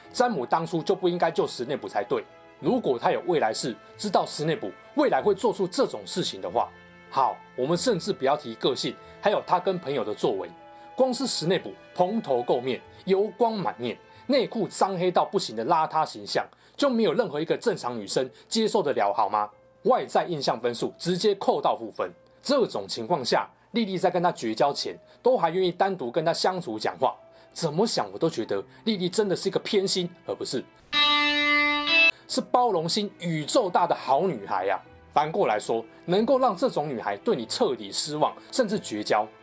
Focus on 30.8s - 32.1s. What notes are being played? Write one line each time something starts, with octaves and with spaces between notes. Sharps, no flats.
D4
E4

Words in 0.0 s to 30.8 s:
詹姆当初就不应该救史内普才对。如果他有未来世，知道史内普未来会做出这种事情的话。好，我们甚至不要提个性，还有他跟朋友的作为。光是史内普蓬头垢面、油光满面、内裤脏黑到不行的邋遢形象，就没有任何一个正常女生接受得了，好吗？外在印象分数直接扣到负分。这种情况下，莉莉在跟他绝交前，都还愿意单独跟他相处讲话。怎么想我都觉得莉莉真的是一个偏心，而不是